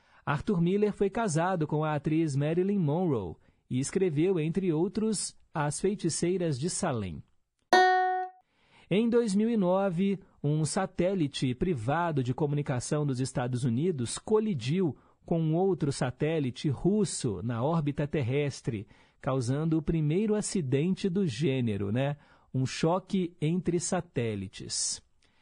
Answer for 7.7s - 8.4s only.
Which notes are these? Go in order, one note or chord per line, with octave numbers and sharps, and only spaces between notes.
F#4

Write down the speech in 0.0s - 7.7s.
Arthur Miller foi casado com a atriz Marilyn Monroe e escreveu, entre outros, As Feiticeiras de Salem.